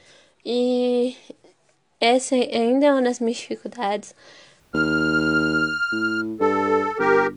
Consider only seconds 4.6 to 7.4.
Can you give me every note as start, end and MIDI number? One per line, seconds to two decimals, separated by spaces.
4.74 5.73 39
4.74 6.21 89
5.92 6.34 45
6.40 6.86 43
6.40 6.98 69
6.99 7.34 31
6.99 7.27 67
6.99 7.27 70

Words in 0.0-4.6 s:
E essa ainda é uma das minhas dificuldades.